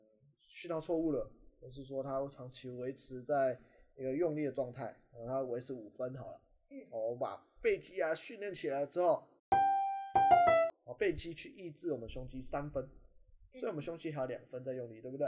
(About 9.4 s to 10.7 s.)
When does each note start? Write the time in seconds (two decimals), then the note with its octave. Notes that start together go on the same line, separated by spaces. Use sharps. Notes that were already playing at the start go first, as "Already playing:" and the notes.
9.52 G5
10.15 G5
10.31 F5
10.47 E5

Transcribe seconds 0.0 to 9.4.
训到错误了，或是说它会长期维持在一个用力的状态，然后它维持五分好了。嗯，我把背肌啊训练起来之后，